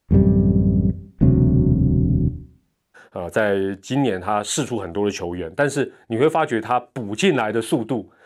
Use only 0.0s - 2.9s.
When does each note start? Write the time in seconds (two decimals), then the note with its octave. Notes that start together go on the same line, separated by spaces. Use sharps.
0.11 A1 F#2 C3 G3
1.21 E1 D2 C3 F#3